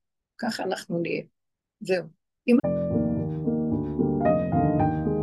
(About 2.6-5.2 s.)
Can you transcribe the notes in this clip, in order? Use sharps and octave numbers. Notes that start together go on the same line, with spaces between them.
F1 D5
D#2 D#3 A#3
D#2
D#3 A#3
D2
D3 G3 A#3
F5
F1 D#5
D#2 D3 F5
D#2 G5
G#3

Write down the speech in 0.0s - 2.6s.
ככה אנחנו נהיה. זהו. אם